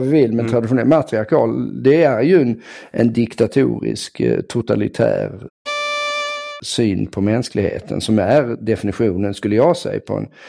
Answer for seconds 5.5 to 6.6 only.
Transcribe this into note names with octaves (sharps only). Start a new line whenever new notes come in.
D5